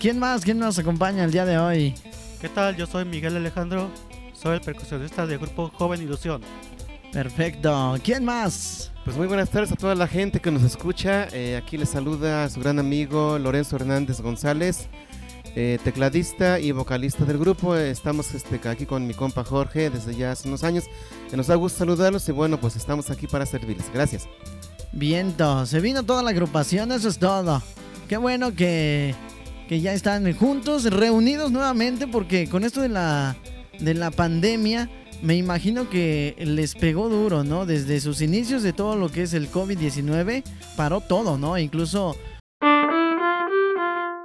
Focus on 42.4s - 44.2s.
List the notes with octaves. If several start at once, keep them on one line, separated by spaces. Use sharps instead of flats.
D4
E4
F4
G4
F4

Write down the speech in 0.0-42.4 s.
¿Quién más? ¿Quién nos acompaña el día de hoy? ¿Qué tal? Yo soy Miguel Alejandro, soy el percusionista del grupo Joven Ilusión. Perfecto, ¿quién más? Pues muy buenas tardes a toda la gente que nos escucha. Eh, aquí les saluda su gran amigo Lorenzo Hernández González, eh, tecladista y vocalista del grupo. Estamos este, aquí con mi compa Jorge desde ya hace unos años. Que nos da gusto saludarlos y bueno, pues estamos aquí para servirles. Gracias. Viento, se vino toda la agrupación, eso es todo. Qué bueno que, que ya están juntos, reunidos nuevamente, porque con esto de la, de la pandemia, me imagino que les pegó duro, ¿no? Desde sus inicios de todo lo que es el COVID-19, paró todo, ¿no? Incluso